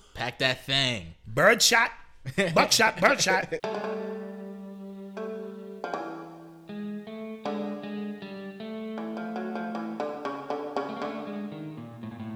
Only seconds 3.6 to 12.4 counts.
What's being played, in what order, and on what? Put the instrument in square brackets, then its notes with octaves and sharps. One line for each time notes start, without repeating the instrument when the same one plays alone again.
[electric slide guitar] G3 [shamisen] A3
[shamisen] G#3
A3
A3
F3
E3
[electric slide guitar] G#3
A3
[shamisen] D3 [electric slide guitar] G#3
[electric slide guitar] G#3
G3
A3
[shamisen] E3
F3
F#3
F3
E3
D3
C#3
D3
C#3
[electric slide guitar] A3
A#3
[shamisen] D3 [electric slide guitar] A3
[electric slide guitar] G#3
D#3
A#2
A2
A#2
A2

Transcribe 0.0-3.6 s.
pack that thing. birdshot, buckshot, birdshot.